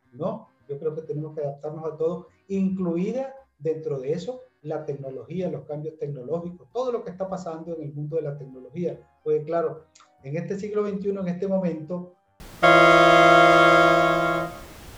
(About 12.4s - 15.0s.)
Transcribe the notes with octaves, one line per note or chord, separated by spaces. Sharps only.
E3 F4 C#5 D#5 F5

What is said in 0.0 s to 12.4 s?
¿no? Yo creo que tenemos que adaptarnos a todo, incluida dentro de eso la tecnología, los cambios tecnológicos, todo lo que está pasando en el mundo de la tecnología. Pues claro, en este siglo XXI, en este momento,